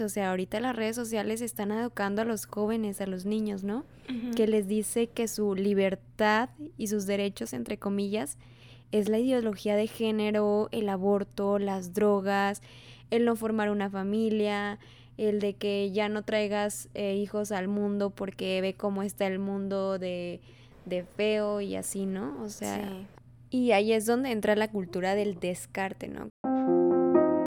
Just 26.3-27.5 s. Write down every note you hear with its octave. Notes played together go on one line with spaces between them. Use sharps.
C4
F3
C4
D#4